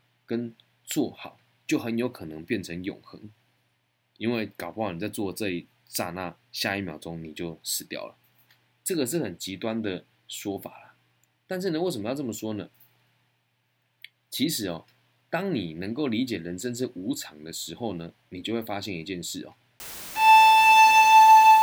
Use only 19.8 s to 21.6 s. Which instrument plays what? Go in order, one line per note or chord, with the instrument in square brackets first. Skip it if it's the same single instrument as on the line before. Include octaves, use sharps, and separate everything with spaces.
[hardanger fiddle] A5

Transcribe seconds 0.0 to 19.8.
跟做好，就很有可能变成永恒。因为搞不好你在做这一刹那，下一秒钟你就死掉了。这个是很极端的说法了。但是呢，为什么要这么说呢？其实哦，当你能够理解人生是无常的时候呢，你就会发现一件事哦：